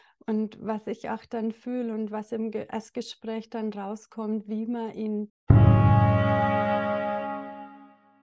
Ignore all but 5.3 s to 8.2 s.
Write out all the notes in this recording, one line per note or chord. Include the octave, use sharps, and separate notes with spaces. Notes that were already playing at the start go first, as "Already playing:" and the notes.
F#2 A2 C#3 G#3 C#4